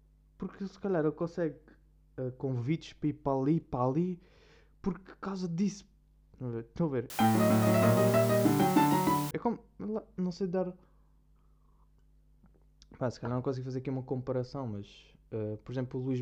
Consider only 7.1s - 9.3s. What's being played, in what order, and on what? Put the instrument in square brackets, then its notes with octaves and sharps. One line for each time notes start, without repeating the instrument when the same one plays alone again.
[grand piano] A2 G5
F#3 D#5
A2
D#5
F#3
E5
A#2 D#5
G3 D#5
A#2 E5
G3 D#5
D3
F#3 G5
D3 A5
F#3 A#5
D3 B5